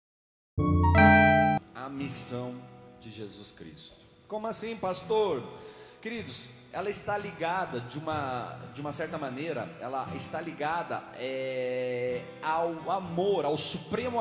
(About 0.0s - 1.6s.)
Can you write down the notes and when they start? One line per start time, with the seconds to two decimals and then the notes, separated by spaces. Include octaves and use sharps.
0.58 F2 D3 C#6
0.83 A#5
0.95 D3 G#3 E5 G5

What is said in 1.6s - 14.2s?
a missão de Jesus Cristo. Como assim, pastor? Queridos, ela está ligada de uma, de uma certa maneira, ela está ligada é, ao amor, ao supremo